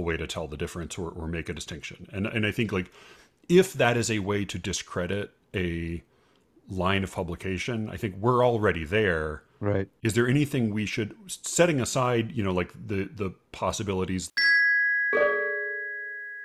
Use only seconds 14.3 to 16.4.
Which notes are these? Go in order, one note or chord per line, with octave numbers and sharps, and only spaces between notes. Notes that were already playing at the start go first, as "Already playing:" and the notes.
G#6 B6
G#4 A4 D5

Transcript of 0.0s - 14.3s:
way to tell the difference or, or make a distinction. And and i think like if that is a way to discredit a line of publication. I think we're already there. Right. is there anything we should setting aside you know like the the possibilities